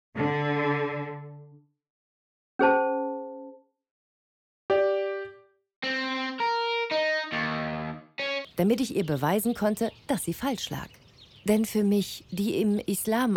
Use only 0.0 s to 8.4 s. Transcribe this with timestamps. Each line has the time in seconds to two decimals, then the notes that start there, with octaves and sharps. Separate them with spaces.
0.15 D3
2.59 C#4 G#4 C5 A5
4.70 G4 D5
5.84 C4
6.40 A#4
6.92 D#4
7.32 D#2
8.19 C#4